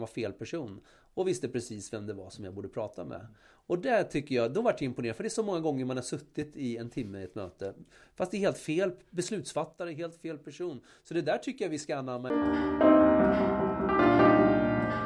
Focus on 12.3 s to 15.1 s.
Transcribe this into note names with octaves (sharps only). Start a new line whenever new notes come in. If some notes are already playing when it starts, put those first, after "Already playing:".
Already playing: A#3 D4
D#2
D#2
D#2 C4 D#4
D#2
C2
C2
C2
C2
G4
A#2 D4 F4
C2 D#4 G4
C2
A#2
F1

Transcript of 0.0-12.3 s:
var fel person. Och visste precis vem det var som jag borde prata med. Och där tycker jag, då vart jag imponerad. För det är så många gånger man har suttit i en timme i ett möte. Fast det är helt fel beslutsfattare, helt fel person. Så det där tycker jag vi ska anamma